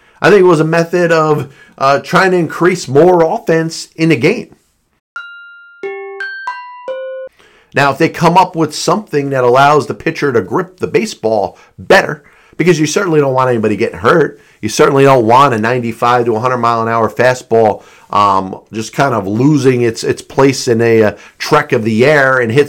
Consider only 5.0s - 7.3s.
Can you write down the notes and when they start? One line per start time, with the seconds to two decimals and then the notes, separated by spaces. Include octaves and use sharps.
5.16 F6
5.83 G4
6.20 G6
6.47 B5
6.88 C5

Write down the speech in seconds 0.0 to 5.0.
I think it was a method of uh, trying to increase more offense in the game.